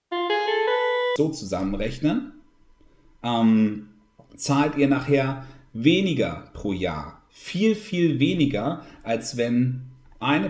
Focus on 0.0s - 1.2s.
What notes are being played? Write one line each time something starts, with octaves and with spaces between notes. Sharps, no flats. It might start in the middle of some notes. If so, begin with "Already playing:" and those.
F4
G#4
A4
B4